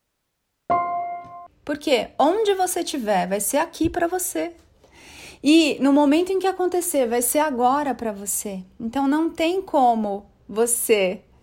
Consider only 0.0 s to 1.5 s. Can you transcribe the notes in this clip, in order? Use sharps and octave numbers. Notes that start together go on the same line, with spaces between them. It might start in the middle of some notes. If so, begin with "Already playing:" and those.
F5 C6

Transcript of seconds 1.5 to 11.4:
Porque onde você estiver, vai ser aqui para você. E no momento em que acontecer, vai ser agora para você. Então não tem como você